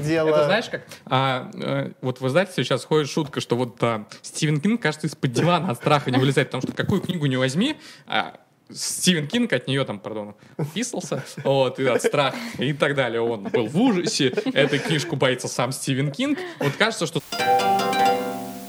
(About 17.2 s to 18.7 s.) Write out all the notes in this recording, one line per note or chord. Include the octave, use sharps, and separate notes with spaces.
F5
B2 G5
G3 F5
C4 F5
G5
B2
F5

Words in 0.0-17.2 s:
дело... Это знаешь как? А, а, вот в издательстве сейчас ходит шутка, что вот а, Стивен Кинг, кажется, из-под дивана от страха не вылезает, потому что какую книгу не возьми, а, Стивен Кинг от нее там, пардон, писался, вот, и от страха, и так далее. Он был в ужасе, эту книжку боится сам Стивен Кинг. Вот кажется, что